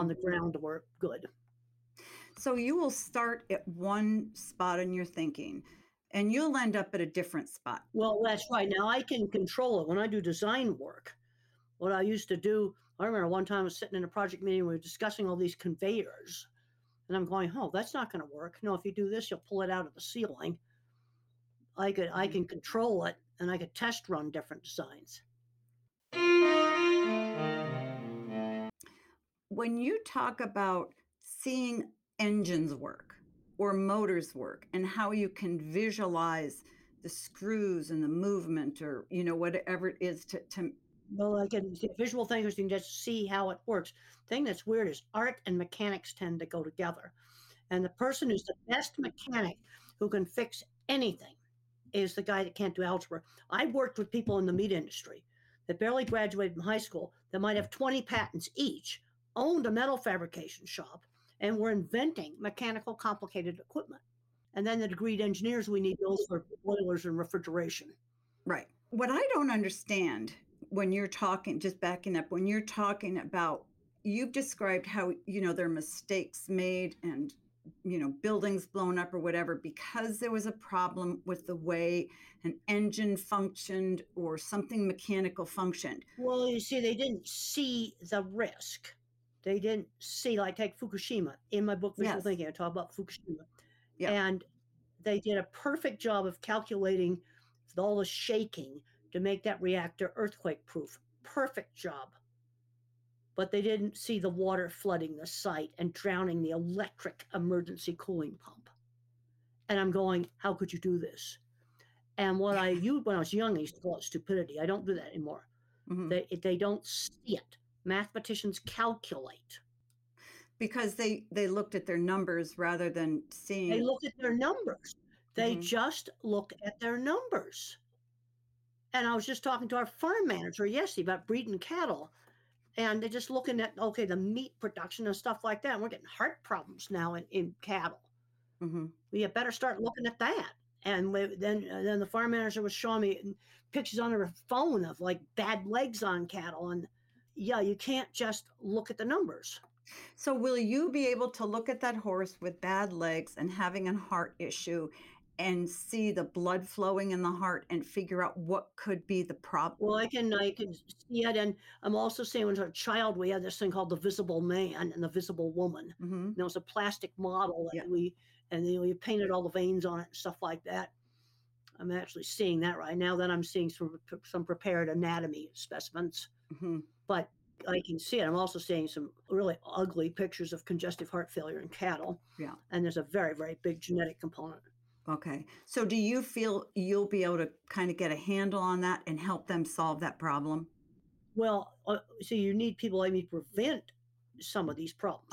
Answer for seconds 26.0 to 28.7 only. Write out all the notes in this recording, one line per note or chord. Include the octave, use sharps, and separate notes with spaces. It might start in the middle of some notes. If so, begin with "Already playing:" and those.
F4
D#4
F4
A3
D#3
C3
A#2
A2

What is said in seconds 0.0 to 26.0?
on the mm. ground were good. So you will start at one spot in your thinking and you'll end up at a different spot. Well, that's right. Now I can control it when I do design work. What I used to do, I remember one time I was sitting in a project meeting, we were discussing all these conveyors. And I'm going, oh, that's not going to work. No, if you do this, you'll pull it out of the ceiling. I could I mm. can control it and I could test run different designs.